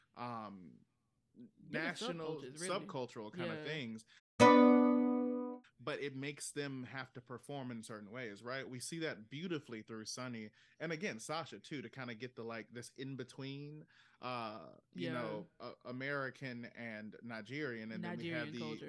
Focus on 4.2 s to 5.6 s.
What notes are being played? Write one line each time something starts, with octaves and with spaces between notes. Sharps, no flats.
B3 D4 B4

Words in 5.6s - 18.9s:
but it makes them have to perform in certain ways right we see that beautifully through sunny and again sasha too to kind of get the like this in between uh you Yeah. know uh, american and nigerian and then we have the culture.